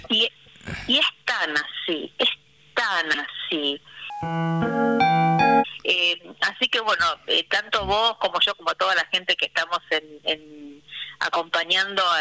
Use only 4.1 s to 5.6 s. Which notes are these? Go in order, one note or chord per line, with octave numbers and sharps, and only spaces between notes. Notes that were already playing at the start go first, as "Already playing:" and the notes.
Already playing: G#5
E3
A#3 C#4
E3 G5
A#3 C#4 G#5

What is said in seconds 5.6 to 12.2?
Eh, así que bueno, eh, tanto vos como yo, como toda la gente que estamos en, acompañando